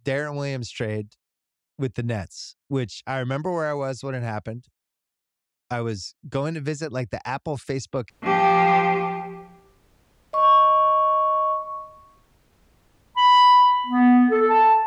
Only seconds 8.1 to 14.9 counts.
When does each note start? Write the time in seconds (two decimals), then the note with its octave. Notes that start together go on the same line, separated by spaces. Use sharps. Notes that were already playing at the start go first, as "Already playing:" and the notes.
8.23 F3 G4
10.33 D#5 C#6
13.16 B5
13.87 B3
14.30 A4
14.49 A5